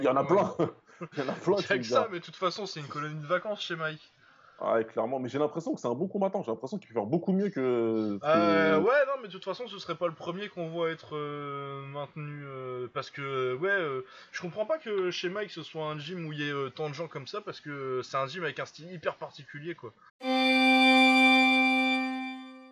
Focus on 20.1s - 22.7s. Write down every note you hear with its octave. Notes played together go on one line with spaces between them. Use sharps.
C4 D6